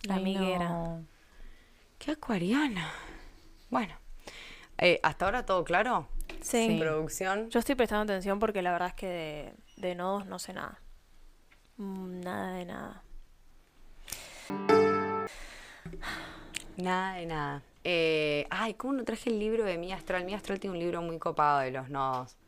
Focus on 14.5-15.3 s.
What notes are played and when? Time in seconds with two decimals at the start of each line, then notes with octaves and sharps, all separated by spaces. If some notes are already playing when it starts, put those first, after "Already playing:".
Already playing: D3 G3
14.69 G2 A4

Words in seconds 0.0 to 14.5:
La Ay, amiguera. no. Qué acuariana. Bueno, eh, ¿hasta ahora todo claro? Sí. Sí. Producción. Yo estoy prestando atención porque la verdad es que de, de nodos no sé nada. Mm, Nada de nada.